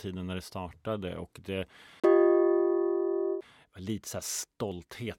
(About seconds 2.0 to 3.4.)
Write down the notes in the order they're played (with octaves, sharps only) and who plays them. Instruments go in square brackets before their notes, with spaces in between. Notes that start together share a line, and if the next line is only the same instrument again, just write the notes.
[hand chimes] F4 G4 D#5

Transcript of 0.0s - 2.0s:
tiden när det startade och det